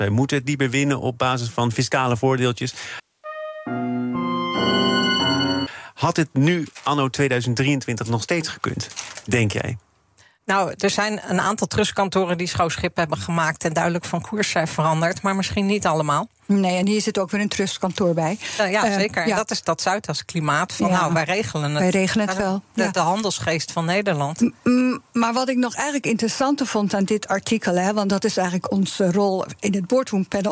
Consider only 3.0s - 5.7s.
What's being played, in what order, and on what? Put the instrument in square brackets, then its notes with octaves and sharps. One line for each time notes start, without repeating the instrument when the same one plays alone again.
[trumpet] D#5
[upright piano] B2 [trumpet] F5
[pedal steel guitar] F3 [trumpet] C6
[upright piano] F#1 B2 G3 [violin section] F#6
[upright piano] F#2 C3 [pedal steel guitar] F#3 A#5 F6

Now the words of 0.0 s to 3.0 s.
Wij moeten het niet meer winnen op basis van fiscale voordeeltjes.